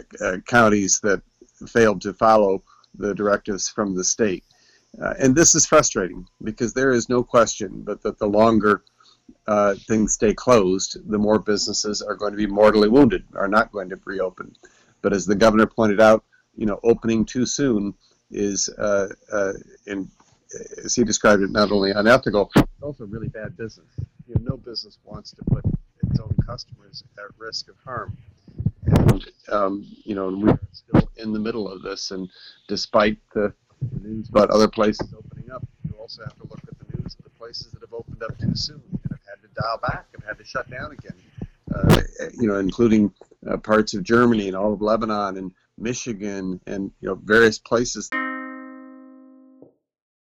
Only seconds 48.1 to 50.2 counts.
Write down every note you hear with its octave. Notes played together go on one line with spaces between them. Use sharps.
C4 D#4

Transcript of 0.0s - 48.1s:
uh, counties that failed to follow the directives from the state. Uh, and this is frustrating because there is no question but that the longer uh, things stay closed, the more businesses are going to be mortally wounded, are not going to reopen. But as the governor pointed out, you know, opening too soon is, uh, uh, in, as he described it, not only unethical, but also really bad business. You know, no business wants to put its own customers at risk of harm. And, um, you know, we are still in the middle of this, and despite the, the news about other places opening up, you also have to look at the news of the places that have opened up too soon and have had to dial back and had to shut down again. Uh, you know, including uh, parts of Germany and all of Lebanon and Michigan and you know various places